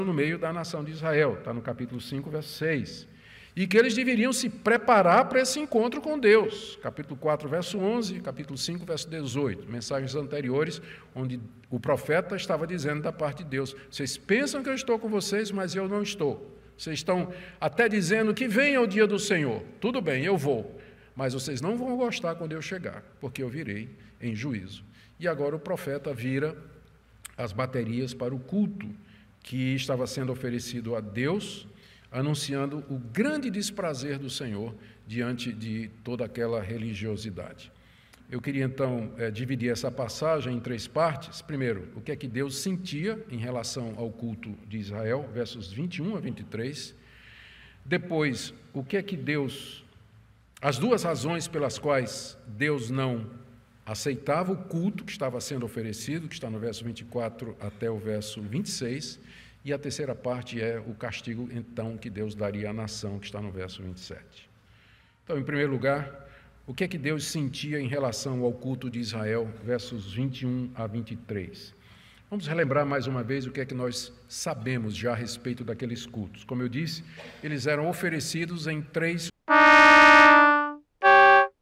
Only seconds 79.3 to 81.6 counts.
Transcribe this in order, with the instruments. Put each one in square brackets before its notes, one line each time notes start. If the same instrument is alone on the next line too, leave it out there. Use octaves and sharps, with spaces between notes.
[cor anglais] D4 [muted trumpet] D#4
[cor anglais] G4 [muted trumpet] C#5